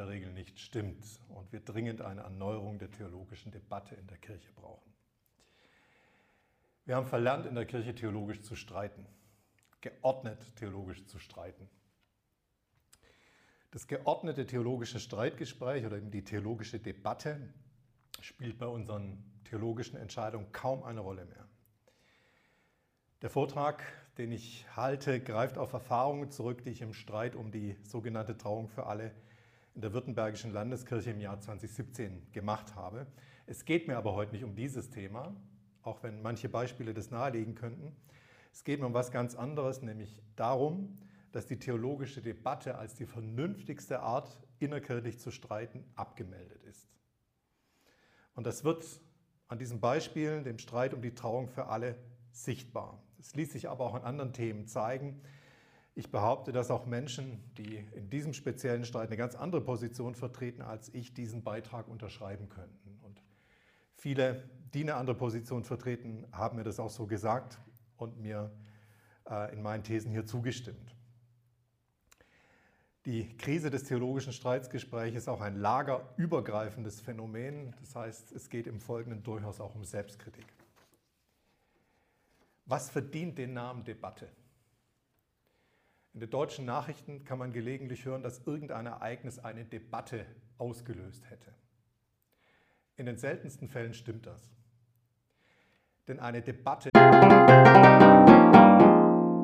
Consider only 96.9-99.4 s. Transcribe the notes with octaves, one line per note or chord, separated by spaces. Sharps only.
C3 F4 G#4
F4 G#4
G3
F4 G#4
C3 G#4 C5
G4 A#4
G3
D#4 G4
G2 C4 D#4
F3 A#3 C#4
G2 G3 A#3
F3 G#3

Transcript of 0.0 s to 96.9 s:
der Regel nicht stimmt und wir dringend eine Erneuerung der theologischen Debatte in der Kirche brauchen. Wir haben verlernt, in der Kirche theologisch zu streiten, geordnet theologisch zu streiten. Das geordnete theologische Streitgespräch oder eben die theologische Debatte spielt bei unseren theologischen Entscheidungen kaum eine Rolle mehr. Der Vortrag, den ich halte, greift auf Erfahrungen zurück, die ich im Streit um die sogenannte Trauung für alle in der Württembergischen Landeskirche im Jahr 2017 gemacht habe. Es geht mir aber heute nicht um dieses Thema, auch wenn manche Beispiele das nahelegen könnten. Es geht mir um was ganz anderes, nämlich darum, dass die theologische Debatte als die vernünftigste Art, innerkirchlich zu streiten, abgemeldet ist. Und das wird an diesen Beispielen, dem Streit um die Trauung für alle, sichtbar. Es ließ sich aber auch an anderen Themen zeigen. Ich behaupte, dass auch Menschen, die in diesem speziellen Streit eine ganz andere Position vertreten, als ich diesen Beitrag unterschreiben könnten. Und viele, die eine andere Position vertreten, haben mir das auch so gesagt und mir äh, in meinen Thesen hier zugestimmt. Die Krise des theologischen Streitsgesprächs ist auch ein lagerübergreifendes Phänomen. Das heißt, es geht im Folgenden durchaus auch um Selbstkritik. Was verdient den Namen Debatte? In den deutschen Nachrichten kann man gelegentlich hören, dass irgendein Ereignis eine Debatte ausgelöst hätte. In den seltensten Fällen stimmt das. Denn eine Debatte